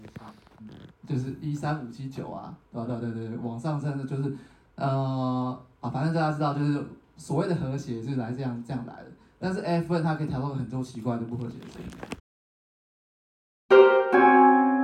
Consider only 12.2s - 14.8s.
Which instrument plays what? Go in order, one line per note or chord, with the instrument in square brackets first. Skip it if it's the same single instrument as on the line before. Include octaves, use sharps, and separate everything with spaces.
[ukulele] G4 A#4 C5
[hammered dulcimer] C4 C#4 G#5 [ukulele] F#4